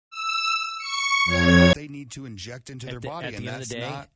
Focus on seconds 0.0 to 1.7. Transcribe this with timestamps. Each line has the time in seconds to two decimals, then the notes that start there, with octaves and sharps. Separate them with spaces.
0.11 E6
0.78 C#6 C#7
1.25 F2 C#5 G#6